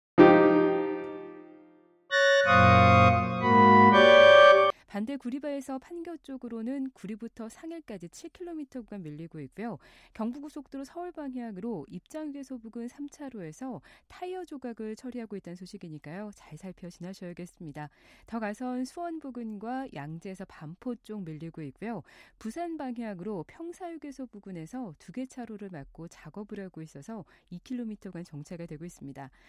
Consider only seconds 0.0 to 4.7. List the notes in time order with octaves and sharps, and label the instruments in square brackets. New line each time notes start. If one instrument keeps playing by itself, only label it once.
[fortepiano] F3 D#4 G4
[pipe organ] C#5 F#6 A6 A#6
F#2 A#2 C5 F5 C#6 D#6
G#2 A#3 F#4 B5
G4 C#5 D5 C#6 D6 G6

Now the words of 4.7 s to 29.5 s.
반대 구리바에서 판교 쪽 쪽으로는 구리부터 상일까지 7km 구간 밀리고 있고요. 경부고속도로 서울 방향으로 입장휴게소 부근 3차로에서 타이어 조각을 처리하고 있다는 소식이니까요. 잘 살펴 지나셔야겠습니다. 더 가선 수원 부근과 양재에서 반포 쪽 밀리고 있고요. 부산 방향으로 평사휴게소 부근에서 두 개 차로를 막고 작업을 하고 있어서 2km간 정체가 되고 있습니다.